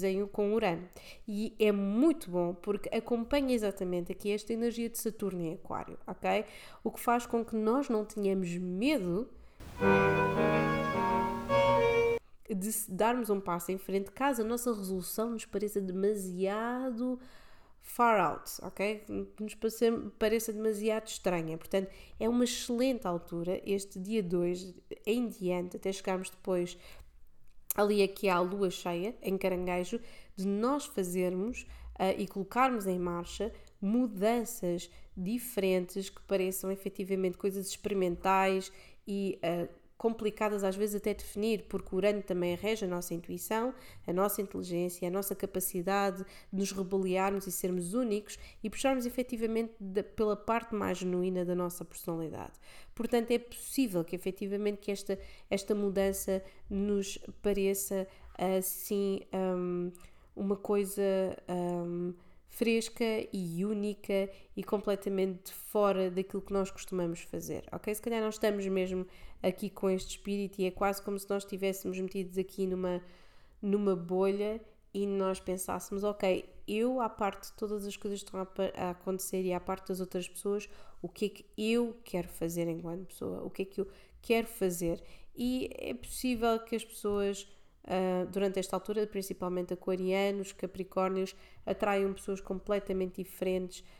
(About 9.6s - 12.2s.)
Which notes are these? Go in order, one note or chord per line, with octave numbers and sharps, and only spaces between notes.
G2 D#3 G3 A#3 B4
D#2 D#3 G#3 C#5
A#2 G3 A#3
B2 A#3 C#5
A#4